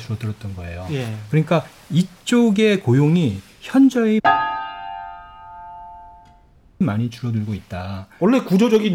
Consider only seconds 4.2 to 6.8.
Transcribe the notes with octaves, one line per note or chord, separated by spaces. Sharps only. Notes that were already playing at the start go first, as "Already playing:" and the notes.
F5 G5 A5 D#6 G#6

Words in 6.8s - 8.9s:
많이 줄어들고 있다. 원래 구조적인